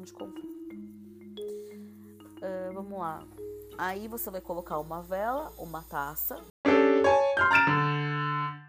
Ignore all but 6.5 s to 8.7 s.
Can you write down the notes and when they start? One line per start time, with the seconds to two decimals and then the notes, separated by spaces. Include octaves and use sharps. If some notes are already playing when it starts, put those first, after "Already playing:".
6.65 C#4 D4 G4 A4
7.04 C#5 G#5 A5
7.37 C6 F6 G6
7.51 A#5 F6 A6 D7 E7
7.67 D3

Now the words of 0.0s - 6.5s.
de conflito. Uh, vamos lá. Aí você vai colocar uma vela, uma taça,